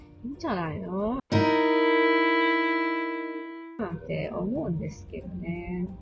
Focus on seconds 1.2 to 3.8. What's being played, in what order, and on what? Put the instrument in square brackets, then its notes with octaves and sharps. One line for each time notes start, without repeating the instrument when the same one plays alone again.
[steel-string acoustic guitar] D#4 A#4 [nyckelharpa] E4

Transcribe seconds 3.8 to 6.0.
なんて思うんですけどね。